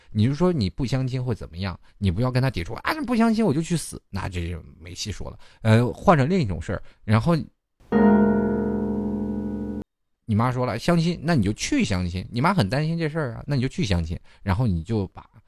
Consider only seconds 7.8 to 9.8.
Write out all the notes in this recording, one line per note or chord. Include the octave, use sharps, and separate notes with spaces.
D2 A#2 G#3 A#4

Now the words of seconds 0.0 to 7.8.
你就说你不相亲会怎么样？你不要跟他抵触啊，不相亲我就去死，那这就没戏说了。呃，换成另一种事儿，然后